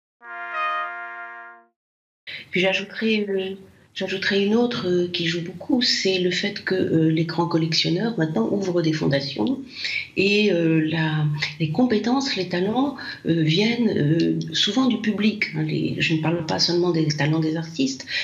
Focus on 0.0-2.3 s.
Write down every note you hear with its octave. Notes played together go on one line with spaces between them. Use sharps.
A#3 F4
D#5 D#6